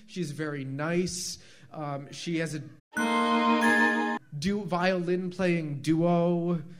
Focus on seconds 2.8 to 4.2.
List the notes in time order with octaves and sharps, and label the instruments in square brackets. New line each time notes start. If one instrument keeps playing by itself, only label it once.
[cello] A#3 [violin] D#4 [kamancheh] A4 C6 [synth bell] F#6
[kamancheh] G#4 [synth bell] C6 G#6 A6